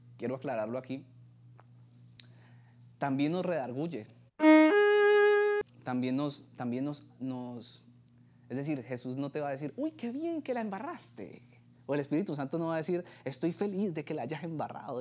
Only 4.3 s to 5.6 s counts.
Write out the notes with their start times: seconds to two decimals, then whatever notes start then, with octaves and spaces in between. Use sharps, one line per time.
4.41 D#4
4.73 G#4